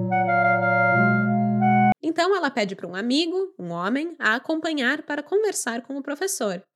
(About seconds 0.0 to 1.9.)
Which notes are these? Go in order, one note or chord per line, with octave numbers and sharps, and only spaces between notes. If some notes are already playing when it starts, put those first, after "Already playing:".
Already playing: A#2 F#3
F#5
F5
F5
F5
B2 G#3
F#5